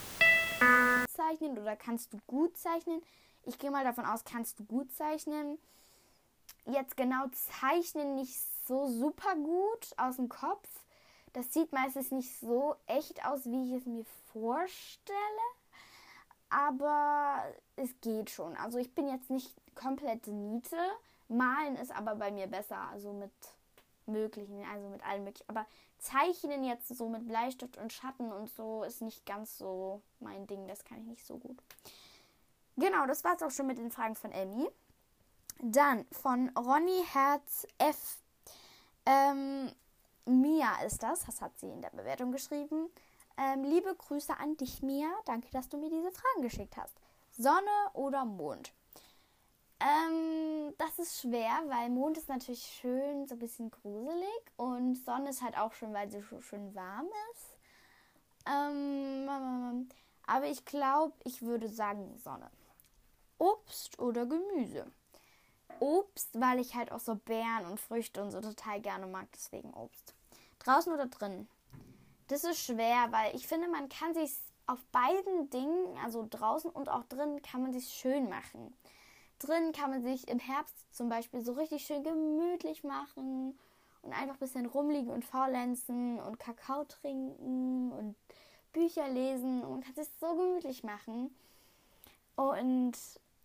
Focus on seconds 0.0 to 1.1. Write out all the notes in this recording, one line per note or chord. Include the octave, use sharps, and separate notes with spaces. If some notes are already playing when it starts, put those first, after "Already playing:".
E5
B3